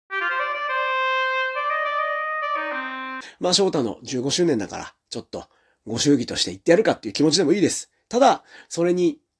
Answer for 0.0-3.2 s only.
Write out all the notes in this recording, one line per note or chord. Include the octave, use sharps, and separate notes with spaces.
G4
F4
C5
D5
D5
C5
D5
D#5
D5
D#5
D5
D#4
C4